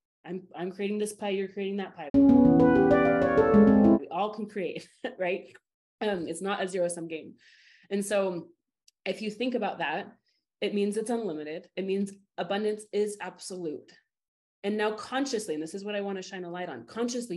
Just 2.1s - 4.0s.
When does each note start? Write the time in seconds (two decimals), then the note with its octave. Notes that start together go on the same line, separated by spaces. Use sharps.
2.14 C#4
2.29 B3
2.45 E3
2.60 B4
2.75 G4
2.91 D5
3.05 F5
3.22 C#5
3.38 A4
3.54 G#3
3.67 C4
3.84 E4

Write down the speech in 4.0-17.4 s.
We all can create, right? Um, it's not a zero sum game. And so if you think about that, it means it's unlimited. It means abundance is absolute. And now, consciously, and this is what I want to shine a light on consciously,